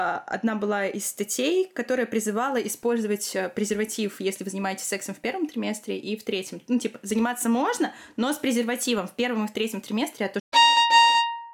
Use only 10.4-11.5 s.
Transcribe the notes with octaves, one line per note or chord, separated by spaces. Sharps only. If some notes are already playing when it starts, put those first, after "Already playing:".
A#5
A#5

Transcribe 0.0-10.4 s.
одна была из статей, которая призывала использовать э, презерватив, если вы занимаетесь сексом в первом триместре и в третьем. Ну, типа, заниматься можно, но с презервативом в первом и в третьем триместре, а то